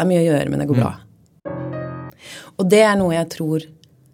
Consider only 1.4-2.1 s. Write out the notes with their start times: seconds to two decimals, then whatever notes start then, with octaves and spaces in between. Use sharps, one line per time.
1.45 F2 C3 D#3 C#5
1.73 D#5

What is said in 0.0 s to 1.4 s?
Det er mye å gjøre, men det går bra.